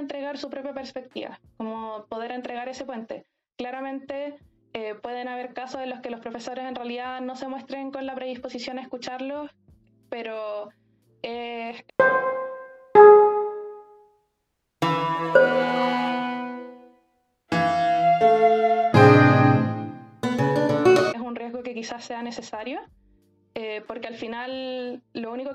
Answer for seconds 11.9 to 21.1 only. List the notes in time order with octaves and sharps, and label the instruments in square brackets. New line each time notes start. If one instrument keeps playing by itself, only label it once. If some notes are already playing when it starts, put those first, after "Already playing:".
[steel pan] C5
G#4
[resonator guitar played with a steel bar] E3
[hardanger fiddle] B3 [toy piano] C5
[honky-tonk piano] E3 [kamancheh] F5
[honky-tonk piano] A3
[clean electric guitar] A2 C3 E3 [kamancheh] D4 D#5 [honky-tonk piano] G#4 C5 G5
[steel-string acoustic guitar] B3
C#3
D4
D3
F#4
D#5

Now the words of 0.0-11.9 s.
entregar su propia perspectiva, como poder entregar ese puente. Claramente eh, pueden haber casos en los que los profesores en realidad no se muestren con la predisposición a escucharlos, pero es